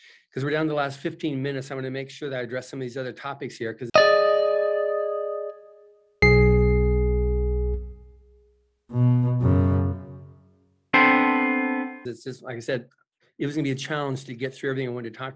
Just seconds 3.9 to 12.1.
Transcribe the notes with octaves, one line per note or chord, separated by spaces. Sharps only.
G#4 D5 D#5
B1 G#4 C7
B2
F#2 C#3
B3 C4 D4 A4 C5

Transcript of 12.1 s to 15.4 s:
it's just like I said, it was going to be a challenge to get through everything I wanted to talk